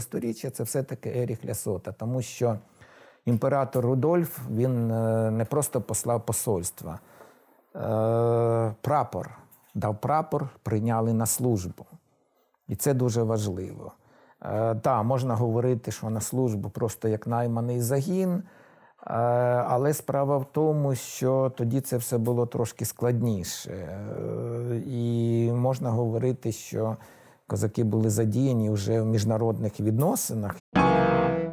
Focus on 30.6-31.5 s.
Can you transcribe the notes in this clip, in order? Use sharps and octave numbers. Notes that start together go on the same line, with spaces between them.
C#2 C3 E3 F#3 A#3 C#4 G#5 C#6